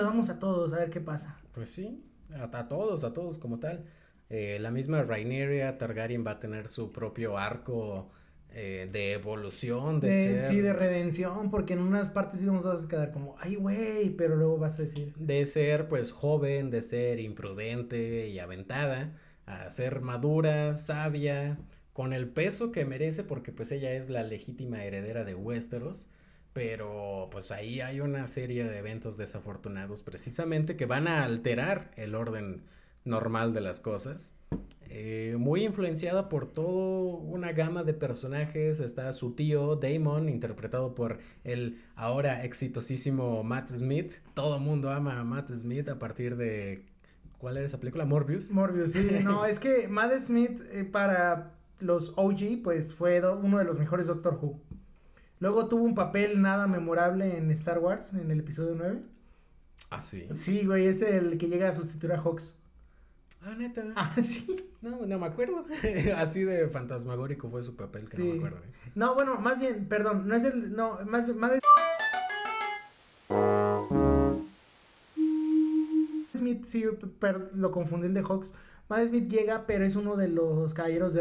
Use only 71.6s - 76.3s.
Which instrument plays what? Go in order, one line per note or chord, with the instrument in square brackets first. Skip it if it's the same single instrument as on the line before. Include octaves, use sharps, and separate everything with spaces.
[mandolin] D5
E4
A5
F#5
G#4
A4
G#4
[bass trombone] G#2 [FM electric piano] F#4 A#4 B5
[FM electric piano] D2 [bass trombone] C#3 [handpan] G3 D#4
[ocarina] D#4